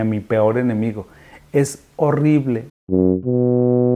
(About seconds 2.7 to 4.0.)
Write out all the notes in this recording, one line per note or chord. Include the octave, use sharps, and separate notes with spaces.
F#2
B2